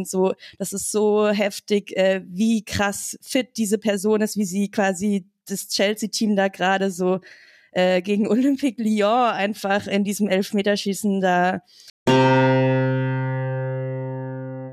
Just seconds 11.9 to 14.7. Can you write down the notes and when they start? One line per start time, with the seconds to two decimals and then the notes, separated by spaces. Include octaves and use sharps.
12.07 C3 A#5